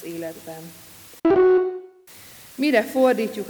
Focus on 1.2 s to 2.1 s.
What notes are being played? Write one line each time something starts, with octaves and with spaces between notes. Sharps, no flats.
E4
G4
F#4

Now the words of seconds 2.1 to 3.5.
Mire fordítjuk